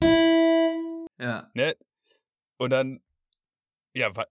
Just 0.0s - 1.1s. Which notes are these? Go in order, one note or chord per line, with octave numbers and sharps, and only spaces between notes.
E4